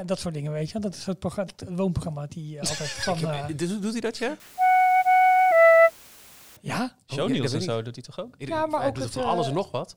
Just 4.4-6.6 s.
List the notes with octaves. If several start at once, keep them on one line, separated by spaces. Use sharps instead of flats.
F#5
F#5
E5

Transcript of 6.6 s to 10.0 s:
ja, Oh, Shownieuws dat en zo doet hij toch ook? Ja, maar Hij ook doet het, van eh, alles en nog wat.